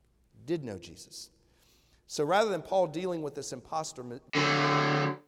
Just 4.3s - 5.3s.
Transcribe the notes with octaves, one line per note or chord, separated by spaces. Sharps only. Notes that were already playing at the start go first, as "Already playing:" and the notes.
D3 F#3